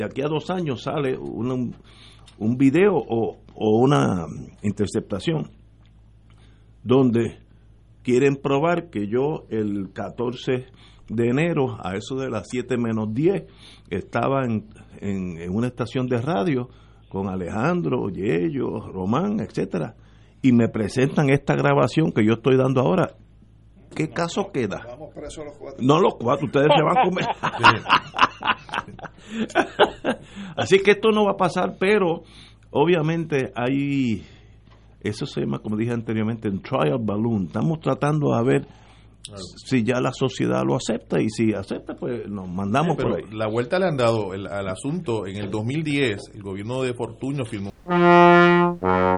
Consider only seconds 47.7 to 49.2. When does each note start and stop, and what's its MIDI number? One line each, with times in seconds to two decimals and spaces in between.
47.89 48.71 53
48.83 49.15 42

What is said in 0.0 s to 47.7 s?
aquí a dos años, sale un, video o, una interceptación donde quieren probar que yo el 14 de enero, a eso de las 7 menos 10, estaba en, una estación de radio con Alejandro, Yello, Román, etcétera, y me presentan esta grabación que yo estoy dando ahora. ¿Qué caso queda? Vamos presos los cuatro. No los cuatro, ustedes se van a comer. Así que esto no va a pasar, pero obviamente hay, eso se llama, como dije anteriormente, en trial balloon. Estamos tratando a ver si ya la sociedad lo acepta y si acepta, pues nos mandamos Pero por ahí. la vuelta le han dado el- al asunto. En el 2010, el gobierno de Fortuño firmó